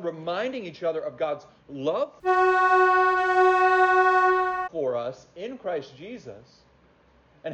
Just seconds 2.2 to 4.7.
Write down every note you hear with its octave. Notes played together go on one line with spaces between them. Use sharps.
F#4
F#4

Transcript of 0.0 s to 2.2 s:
reminding each other of God's love